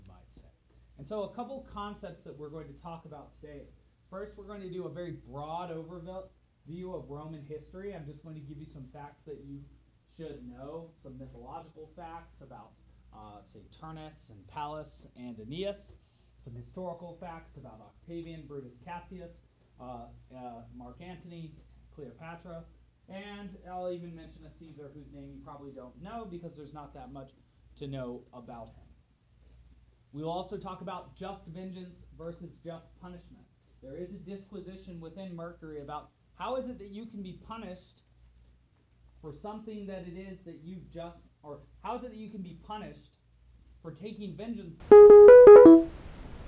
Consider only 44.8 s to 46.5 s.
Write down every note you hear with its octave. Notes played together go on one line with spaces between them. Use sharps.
G#4
G#4
B4
G#4
B4
E4